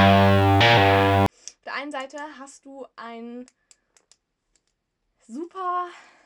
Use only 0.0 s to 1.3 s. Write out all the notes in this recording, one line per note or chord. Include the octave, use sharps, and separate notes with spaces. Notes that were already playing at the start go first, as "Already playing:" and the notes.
Already playing: G2
A#2
G2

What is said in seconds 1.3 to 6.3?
Auf der einen Seite hast du ein super